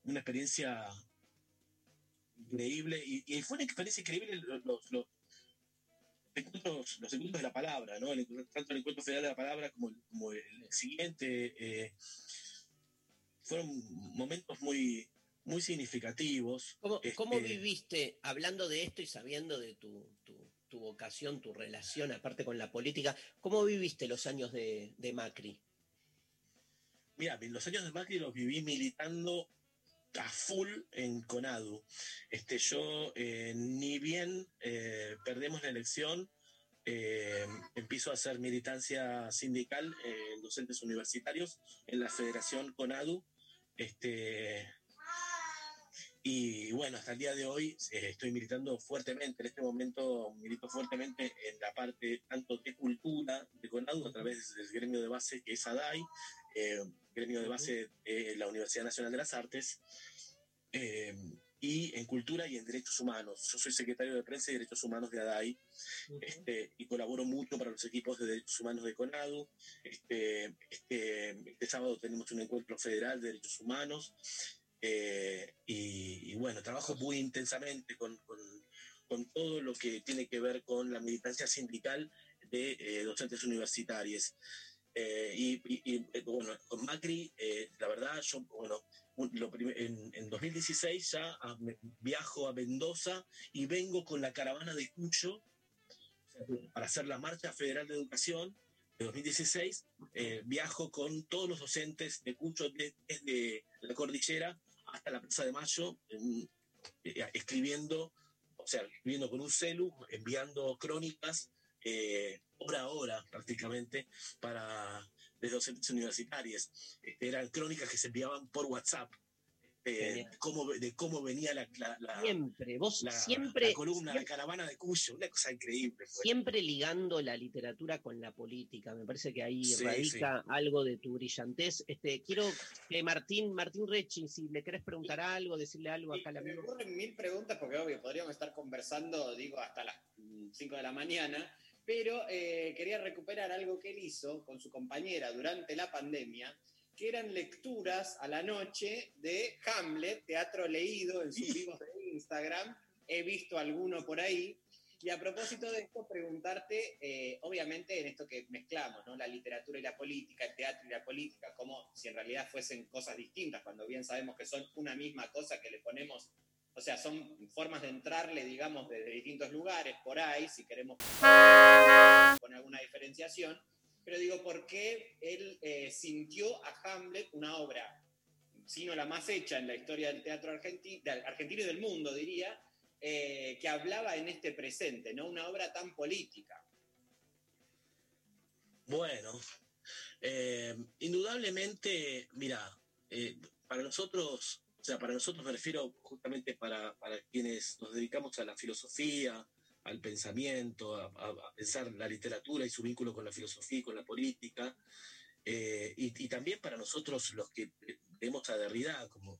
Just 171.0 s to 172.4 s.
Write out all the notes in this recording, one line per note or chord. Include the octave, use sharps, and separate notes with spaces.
C#4 G#4 C5 D#5
C#4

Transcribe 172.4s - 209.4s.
poner alguna diferenciación. Pero digo, ¿por qué él eh, sintió a Hamlet una obra, sino la más hecha en la historia del teatro argenti- del- argentino y del mundo, diría, eh, que hablaba en este presente, ¿no? Una obra tan política. Bueno, eh, indudablemente, mira, eh, para nosotros, o sea, para nosotros me refiero justamente para, para quienes nos dedicamos a la filosofía, al pensamiento, a, pensar la literatura y su vínculo con la filosofía y con la política, y, y también para nosotros los que vemos a Derrida como,